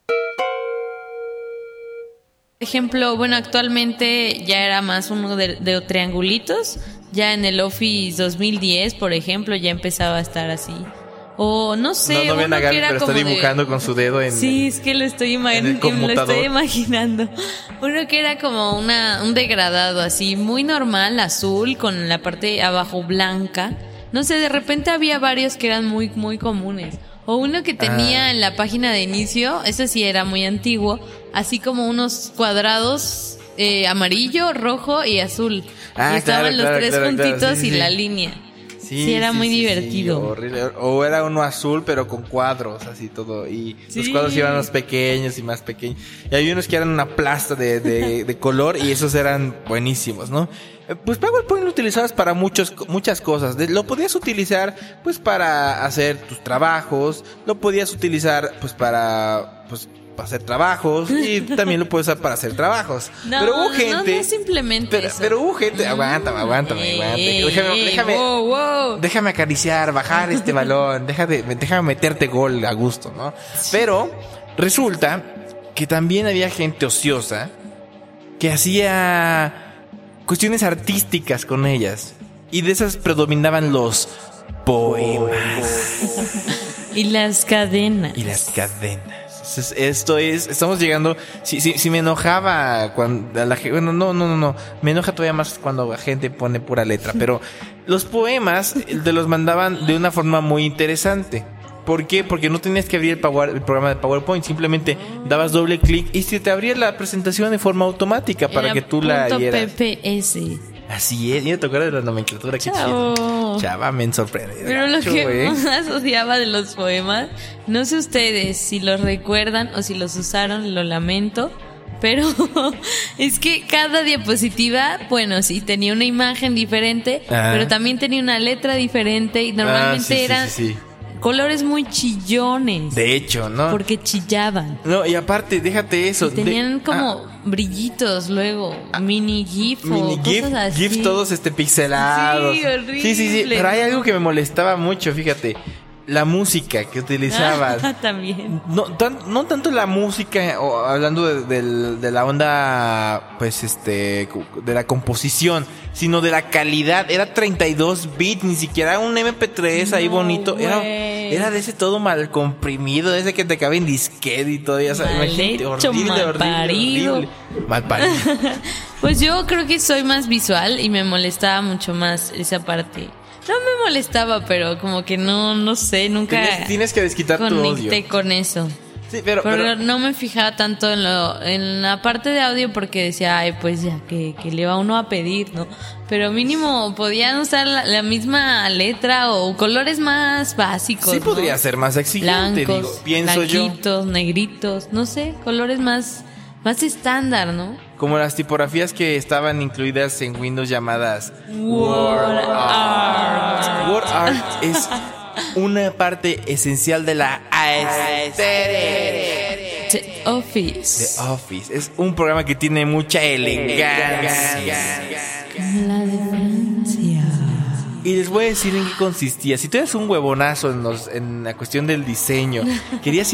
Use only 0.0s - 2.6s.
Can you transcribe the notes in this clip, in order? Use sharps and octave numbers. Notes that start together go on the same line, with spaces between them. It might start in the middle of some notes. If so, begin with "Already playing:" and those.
A#4 E5
C5 F#5 C#6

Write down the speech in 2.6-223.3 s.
ejemplo, bueno, actualmente ya era más uno de, de triangulitos. Ya en el Office 2010, por ejemplo, ya empezaba a estar así. O no sé, no, no ven uno a que era pero está como de- dibujando con su dedo en Sí, es que lo estoy, lo estoy imaginando. Uno que era como una, un degradado así, muy normal, azul, con la parte abajo blanca. No sé, de repente había varios que eran muy, muy comunes. O uno que tenía Ah. en la página de inicio, ese sí era muy antiguo, así como unos cuadrados eh, amarillo, rojo y azul. Ah, y estaban claro, los claro, tres claro, sí, y sí. la línea. Sí, era muy divertido. horrible. O era uno azul, pero con cuadros, así todo. Y los cuadros iban más pequeños y más pequeños. Y había unos que eran una plasta de, de, de color y esos eran buenísimos, ¿no? Eh, Pues PowerPoint lo utilizabas para muchos, muchas cosas. Lo podías utilizar, pues, para hacer tus trabajos. Lo podías utilizar, pues, para, pues, para hacer trabajos. Y también lo puedes usar para hacer trabajos. No, pero hubo no, gente. no es simplemente pero, eso. pero hubo gente. Aguántame, aguántame, aguántame. Déjame, ey, déjame, wow, wow. déjame acariciar, bajar este balón, déjame, déjame meterte gol a gusto, ¿no? Pero resulta que también había gente ociosa que hacía cuestiones artísticas con ellas. Y de esas predominaban los poemas Y las cadenas. y las cadenas. Esto es, estamos llegando, si, si, si me enojaba cuando a la gente, bueno, no, no, no, no, me enoja todavía más cuando la gente pone pura letra, pero los poemas te los mandaban de una forma muy interesante. ¿Por qué? Porque no tenías que abrir el, power- el programa de PowerPoint, simplemente dabas doble clic y se te abría la presentación de forma automática para Era que tú la punto. PPS. Así es, ya te acuerdas de la nomenclatura que Chavo. Chava, me sorprende. Pero lo que más odiaba de los poemas, no sé ustedes si los recuerdan o si los usaron, lo lamento, pero es que cada diapositiva, bueno, sí, tenía una imagen diferente, Ah. pero también tenía una letra diferente y Ah, normalmente sí, sí, eran sí, sí. Colores muy chillones, De hecho, ¿no? porque chillaban. No, y aparte, déjate eso. Y tenían de- como ah, brillitos luego, mini gif o mini cosas GIF, así. GIF todos este pixelados. Sí, horrible. Sí, sí, sí. Pero hay algo que me molestaba mucho, fíjate. La música que utilizaban. También. No, tan- no tanto la música, o hablando de, de la onda, pues este, de la composición, sino de la calidad. Era 32 bits, ni siquiera un MP3 ahí bonito. Era, era de ese todo mal comprimido, de ese que te cabe en disquete y todo. Ya sabes, imagínate, horrible, mal horrible, parido. horrible. Mal parido. Pues yo creo que soy más visual y me molestaba mucho más esa parte. No me molestaba, pero como que no, no sé, nunca Tienes, tienes que desquitar tu odio. con eso. Sí, pero, Pero, pero- no me fijaba tanto en lo, en la parte de audio porque decía, ay, pues ya, que, que le va uno a pedir, ¿no? Pero mínimo podían usar la, la misma letra o colores más básicos. sí ¿no? podría ser más exigente, Blancos, digo, pienso yo. negritos, no sé, colores más, más estándar, ¿no? Como las tipografías que estaban incluidas en Windows llamadas Word art. Word Art es una parte esencial de la aesthetic The Office. de Office. Es un programa que tiene mucha elegancia. Y les voy a decir en qué consistía. Si tú eres un huevonazo en, los- en la cuestión del diseño, querías